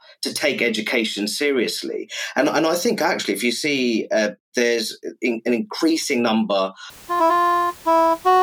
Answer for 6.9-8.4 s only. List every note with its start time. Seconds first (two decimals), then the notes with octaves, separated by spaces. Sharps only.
7.09 F4
7.19 E4
7.29 F4
7.86 E4
8.25 F#4